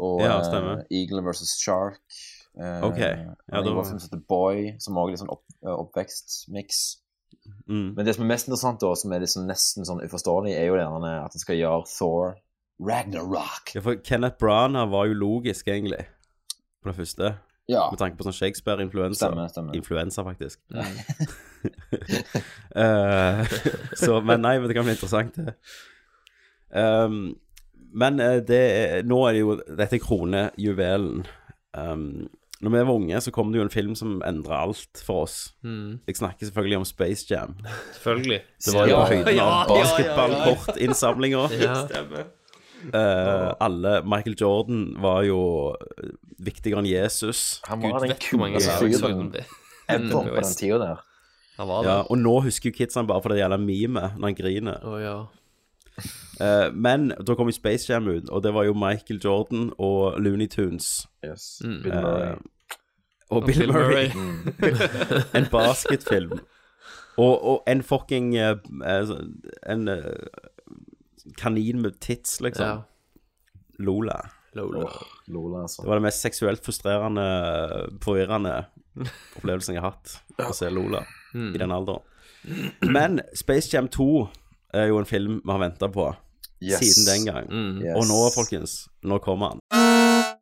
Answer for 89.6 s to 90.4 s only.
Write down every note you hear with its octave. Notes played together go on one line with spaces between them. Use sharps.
A3 A#3 E5 F#5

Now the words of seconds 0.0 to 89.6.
og Ja, eh. Eagle versus Shark. Eh, Ok, ja, da- som heter Boy, som òg er litt sånn opp, oppvekstmiks. Mm. Men det som er mest interessant, da, som er liksom nesten sånn uforståelig, er jo det at han skal gjøre Thor Ragnarok. Ja, for Kenneth Branagh var jo logisk, egentlig, på det første. Ja. Med tanke på sånn Shakespeare-influensa. Influensa, faktisk. Eh, så, men nei, men det kan bli interessant, det. Um, men eh, det nå er det jo Dette er kronejuvelen. Um, når vi var unge, så kom det jo en film som endra alt for oss. Mm. Jeg snakker selvfølgelig om Space Jam. Selvfølgelig. Det var jo Ja, på høyden ja, av ja, ja, ja. basketballkortinnsamlinga. Ja. Eh, alle Michael Jordan var jo eh, viktigere enn Jesus. Han var den vet hvor kuleste fyren ever på den tida der. Han var Ja, og nå husker jo kidsene bare for det gjelder meme når han griner. Oh, ja. Eh, men da kom jo Space Jam ut, og det var jo Michael Jordan og Looney Tunes. Yes. Mm. Bill Murray. Eh, og Bill, Bill Murray. Murray. en basketfilm. Og, og en fucking eh, En uh, kanin med tits, liksom. Ja. Lola. Lola. Lola, altså. Det var det mest seksuelt frustrerende, forvirrende opplevelsen jeg har hatt. Å se Lola Mm. i den alderen. Men Space Jam 2 er jo en film vi har venta på Yes. siden den gang. Mm. Yes. Og nå, folkens, nå kommer han.